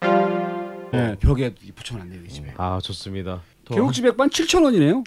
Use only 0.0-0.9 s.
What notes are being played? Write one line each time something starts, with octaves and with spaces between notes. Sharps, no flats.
F3 G3 F4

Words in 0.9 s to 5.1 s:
네, 벽에 이렇게 붙여놨네요 이 집에. 아 좋습니다. 또- 개국지 백반 7천 원이네요.